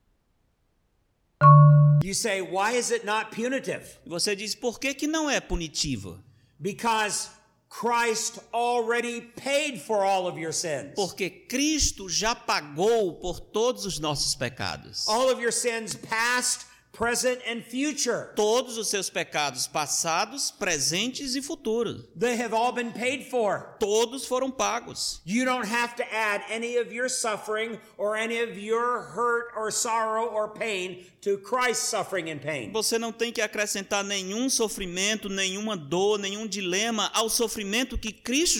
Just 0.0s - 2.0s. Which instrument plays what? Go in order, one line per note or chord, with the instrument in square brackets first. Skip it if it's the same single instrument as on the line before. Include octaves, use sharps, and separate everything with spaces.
[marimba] D3 C#6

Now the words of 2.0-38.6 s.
You say, why is it not punitive? Você diz, por que, que não é punitivo? Because Christ already paid for all of your sins. Porque Cristo já pagou por todos os nossos pecados. All of your sins, past, present and future. Todos os seus pecados passados, presentes e futuros. They have all been paid for. Todos foram pagos. You don't have to add any of your suffering or any of your hurt or sorrow or pain to Christ's suffering and pain. Você não tem que acrescentar nenhum sofrimento, nenhuma dor, nenhum dilema ao sofrimento que Cristo